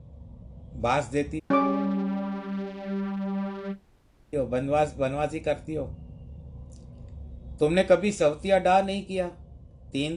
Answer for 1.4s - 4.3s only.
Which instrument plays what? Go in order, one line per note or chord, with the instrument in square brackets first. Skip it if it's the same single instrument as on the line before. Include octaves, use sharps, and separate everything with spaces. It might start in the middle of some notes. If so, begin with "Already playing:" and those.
[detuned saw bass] G3 [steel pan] C#4 D6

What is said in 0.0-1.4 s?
बास देती